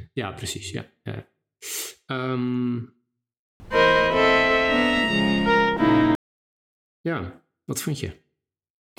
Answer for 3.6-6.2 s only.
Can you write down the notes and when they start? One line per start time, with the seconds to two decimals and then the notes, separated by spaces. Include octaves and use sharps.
3.72 E2 A#4 C5 D#5 B5
4.14 C4 A4 D#5 E5
4.68 B3 D4 A#5
5.07 C#3 F3 G#3
5.46 A#4
5.78 A#2 C#3 A#3 D#4 E4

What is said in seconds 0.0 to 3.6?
Ja, precies. Ja, ja. Ehm,